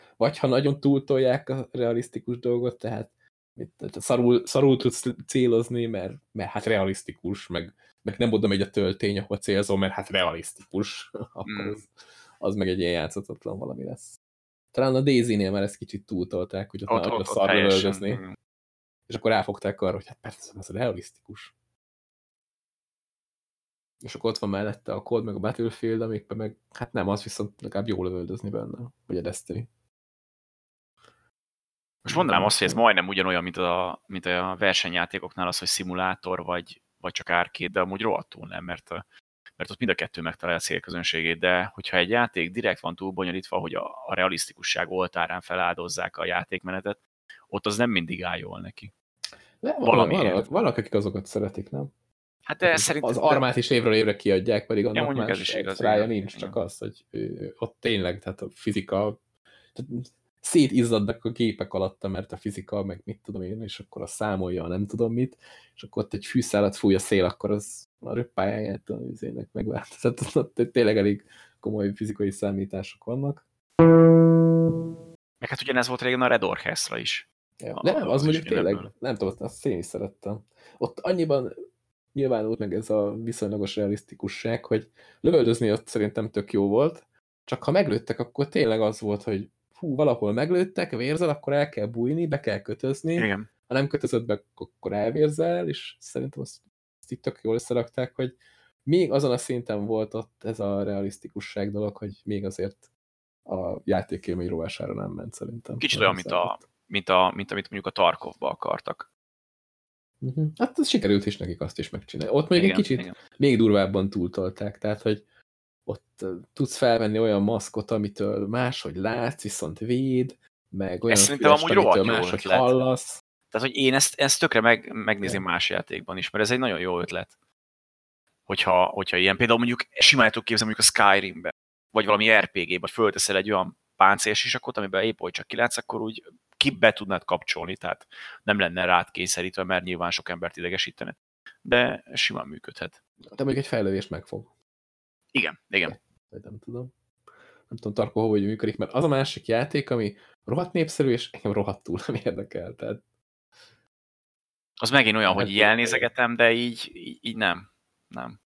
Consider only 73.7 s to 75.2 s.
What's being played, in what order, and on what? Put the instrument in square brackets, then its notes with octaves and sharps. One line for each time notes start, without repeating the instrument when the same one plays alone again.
[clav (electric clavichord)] E3